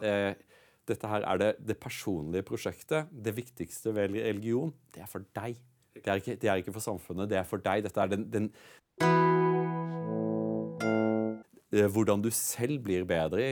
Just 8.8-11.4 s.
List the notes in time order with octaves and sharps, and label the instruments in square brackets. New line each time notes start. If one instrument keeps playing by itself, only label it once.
[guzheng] E3 B3 [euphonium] F#4
[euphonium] A2
[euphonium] A2 [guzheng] F5